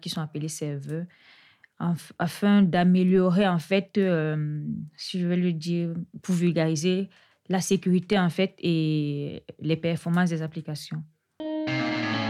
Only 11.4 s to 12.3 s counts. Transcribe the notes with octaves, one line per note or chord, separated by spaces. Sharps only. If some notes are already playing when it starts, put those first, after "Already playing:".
Already playing: D#4
C3
A#2
A#2
A2
C#4